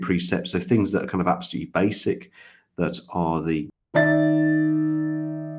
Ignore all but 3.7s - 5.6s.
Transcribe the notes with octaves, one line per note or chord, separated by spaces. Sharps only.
D#3 D#4 D5 E5 A6